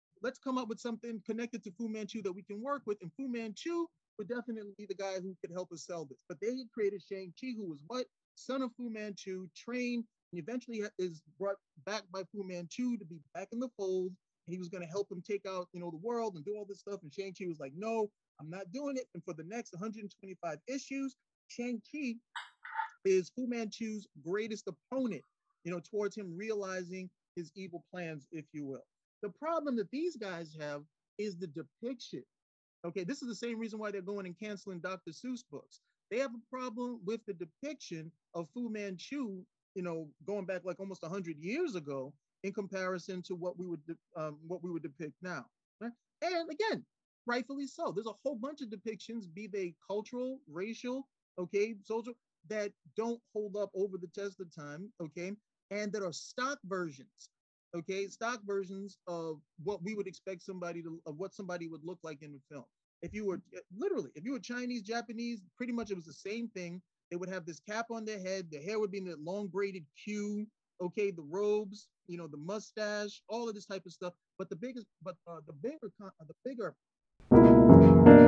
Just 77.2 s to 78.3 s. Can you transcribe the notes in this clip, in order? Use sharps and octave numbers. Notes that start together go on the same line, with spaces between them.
C#2 B2 A#3 E4
F#2 C#3 E3 A#3
B2 A#3 D4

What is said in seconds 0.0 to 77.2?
let's come up with something connected to Fu Manchu that we can work with. And Fu Manchu would definitely be the guy who could help us sell this. But they created Shang-Chi, who was what? Son of Fu Manchu, trained and eventually is brought back by Fu Manchu to be back in the fold. He was going to help him take out, you know, the world and do all this stuff. And Shang-Chi was like, no, I'm not doing it. And for the next 125 issues, Shang-Chi is Fu Manchu's greatest opponent, you know, towards him realizing his evil plans, if you will. The problem that these guys have is the depiction. Okay, this is the same reason why they're going and canceling Dr. Seuss books. They have a problem with the depiction of Fu Manchu you know, going back like almost 100 years ago in comparison to what we would um, what we would depict now. Right? And again, rightfully so. There's a whole bunch of depictions, be they cultural, racial, okay, social, that don't hold up over the test of time, okay, and that are stock versions, okay, stock versions of what we would expect somebody to, of what somebody would look like in the film. If you were literally, if you were Chinese, Japanese, pretty much it was the same thing. They would have this cap on their head. Their hair would be in that long braided queue. Okay, the robes, you know, the mustache, all of this type of stuff. But the biggest, but uh, the bigger, uh, the bigger